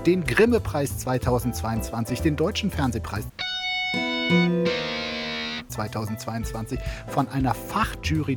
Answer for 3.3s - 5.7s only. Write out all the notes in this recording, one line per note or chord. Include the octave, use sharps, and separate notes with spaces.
F#5
B3 E4
F3 B4
A#3 D#4 C5